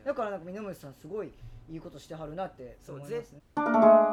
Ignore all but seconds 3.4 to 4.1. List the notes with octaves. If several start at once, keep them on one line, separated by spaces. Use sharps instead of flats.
D4 D5
A#3 A#4
A3 A4
G#3 G#4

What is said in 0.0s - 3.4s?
だからなんか峰森さんすごいいいことしてはるなってそう思いますね。